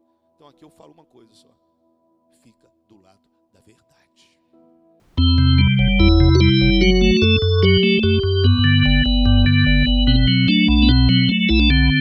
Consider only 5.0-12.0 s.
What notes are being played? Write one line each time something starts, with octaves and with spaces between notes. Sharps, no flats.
E2 C4
C3
G3
F#1
E2 E4
C3
F#4
G3 E4
F#1
F#3 F#4
A3
F#2 A4
F#2
F#3 G4
A3
F#2 G4
F#2
G2 B3
D3
G1
G1
G2
D3
G1
G1
B2 C4
F#3
A3 D4
B1
B3
B2 C4
F#3
A3
B1 E4
D4
D3 C4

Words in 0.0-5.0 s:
Então aqui eu falo uma coisa só: fica do lado da verdade.